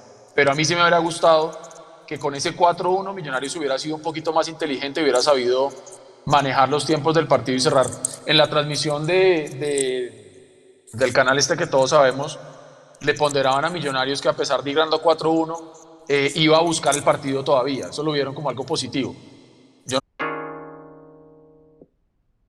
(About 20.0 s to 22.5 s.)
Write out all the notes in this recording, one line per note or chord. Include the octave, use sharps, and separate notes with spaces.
D#3 C#4 D4 F4 G#4 C#5